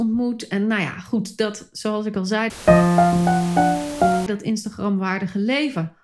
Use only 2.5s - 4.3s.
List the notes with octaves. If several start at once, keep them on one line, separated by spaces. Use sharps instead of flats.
F3 D#5
F5
F3
F#5
D4 F#5
F#3 F5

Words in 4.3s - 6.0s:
dat Instagram-waardige leven